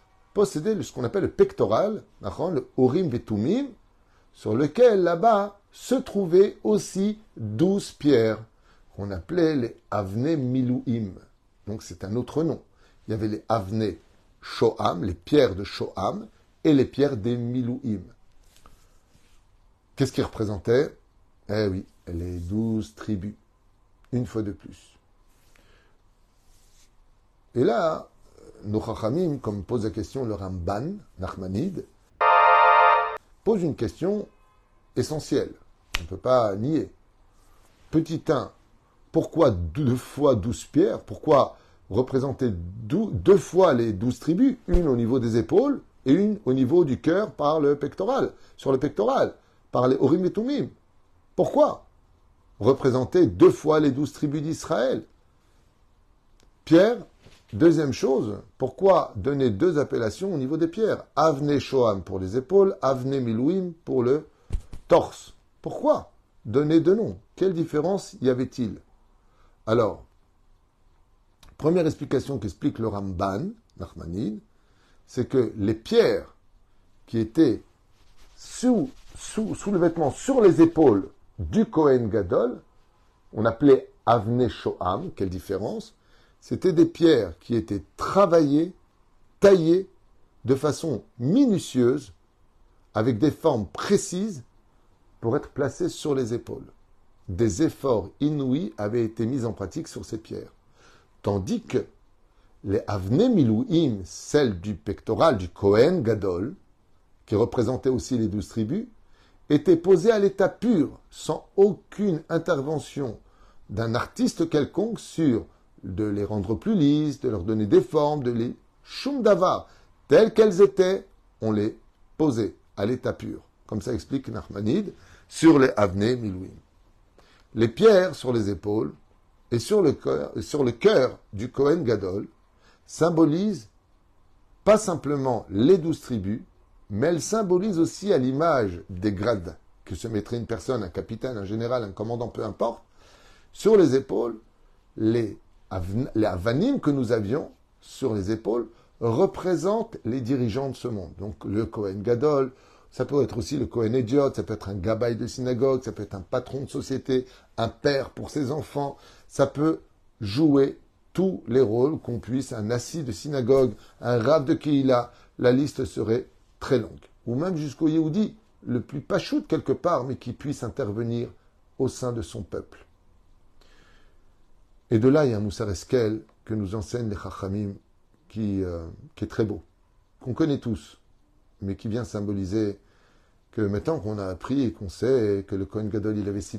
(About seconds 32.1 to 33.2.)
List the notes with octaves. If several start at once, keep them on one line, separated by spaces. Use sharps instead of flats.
A4 C5 D5 D#5 F5 A#5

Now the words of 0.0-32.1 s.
possédait ce qu'on appelle le pectoral, le Orim Vetumim, sur lequel là-bas se trouvaient aussi douze pierres qu'on appelait les Avne Milouim. Donc c'est un autre nom. Il y avait les Avne Shoham, les pierres de Shoham, et les pierres des Milouim. Qu'est-ce qui représentait Eh oui, les douze tribus. Une fois de plus. Et là, nos Chachamim, comme pose la question le Ramban, Nachmanide,